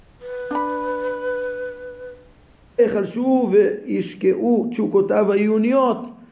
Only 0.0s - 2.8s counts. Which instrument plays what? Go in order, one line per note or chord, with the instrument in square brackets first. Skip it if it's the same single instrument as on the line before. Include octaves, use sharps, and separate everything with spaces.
[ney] B4
[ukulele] D4 B5